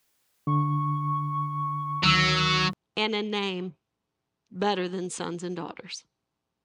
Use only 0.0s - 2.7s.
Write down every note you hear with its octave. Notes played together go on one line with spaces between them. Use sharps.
D3 C#6
D2 D#3 F#3 E6